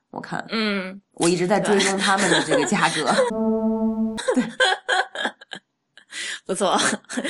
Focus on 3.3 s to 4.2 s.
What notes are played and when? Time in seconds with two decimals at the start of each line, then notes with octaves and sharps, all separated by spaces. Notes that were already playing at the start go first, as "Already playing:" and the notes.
Already playing: A3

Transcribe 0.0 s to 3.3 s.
我看嗯，我一直在追踪他们的这个价格，